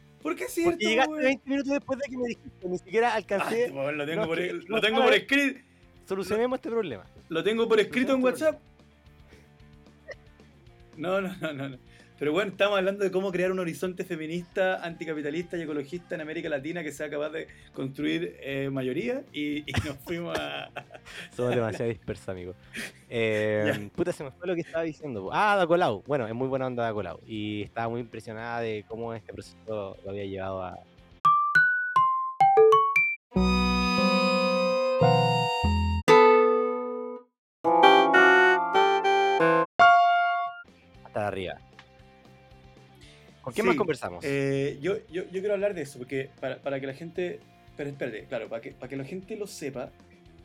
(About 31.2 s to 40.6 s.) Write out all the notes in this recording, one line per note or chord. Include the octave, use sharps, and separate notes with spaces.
D6
F#6
C6
G5
A4
C#6
D7
B1 B2 F#3 B3 D#6
G3 C5
B2 D#3 F3 B4 F5 F#5 A#5
E2 G#3
B3 A4
E3 F3
C#4 G4
F#4 F5 A5 D6
G4 A4
G4
E3 C5
F5 C#6 F6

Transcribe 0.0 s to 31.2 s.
¿Por qué es cierto, Porque llegaste weón? 20 minutos después de que me dijiste, ni siquiera alcancé. Ay, lo tengo, No, por, que- lo no tengo por escrito. Solucionemos este problema. Lo tengo por escrito en tengo WhatsApp. No, no, no, no. Pero bueno, estamos hablando de cómo crear un horizonte feminista, anticapitalista y ecologista en América Latina que sea capaz de construir eh, mayoría y, y nos fuimos a... Somos demasiado dispersos, amigo. Eh, puta, se me fue lo que estaba diciendo. Ah, Da Colau. Bueno, es muy buena onda Da Colau. Y estaba muy impresionada de cómo este proceso lo había llevado a,